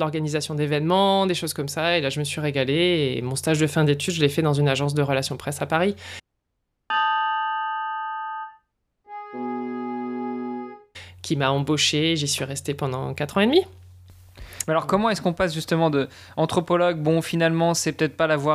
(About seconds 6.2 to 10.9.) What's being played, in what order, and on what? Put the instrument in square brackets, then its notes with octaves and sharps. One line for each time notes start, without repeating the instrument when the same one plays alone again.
[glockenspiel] A5 D#6 G6 A6 F7 F#7
[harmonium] G#4
[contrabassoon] B2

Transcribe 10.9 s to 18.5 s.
qui m'a embauché. J'y suis restée pendant 4 ans et demi. Alors comment est-ce qu'on passe justement de anthropologue, bon finalement c'est peut-être pas la voie